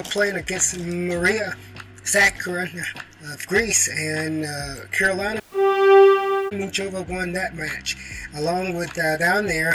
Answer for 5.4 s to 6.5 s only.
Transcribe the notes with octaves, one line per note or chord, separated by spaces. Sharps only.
G4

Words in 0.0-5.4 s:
playing against Maria Sakkari of Greece, and uh, Carolina